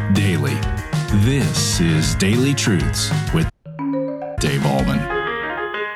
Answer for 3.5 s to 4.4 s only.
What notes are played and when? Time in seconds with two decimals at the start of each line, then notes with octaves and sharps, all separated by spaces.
3.66 D#3
3.79 C#4
3.93 C5
4.08 D5
4.22 F#5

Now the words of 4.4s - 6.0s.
Dave Ahlman.